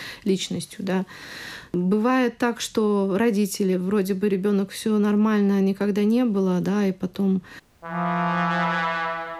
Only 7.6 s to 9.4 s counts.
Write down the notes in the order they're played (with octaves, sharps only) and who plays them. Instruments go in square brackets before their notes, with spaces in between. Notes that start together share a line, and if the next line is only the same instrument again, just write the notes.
[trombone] E3 [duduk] F3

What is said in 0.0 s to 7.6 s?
личностью. Да. Бывает так, что родители, вроде бы ребенок все нормально никогда не было, да, и потом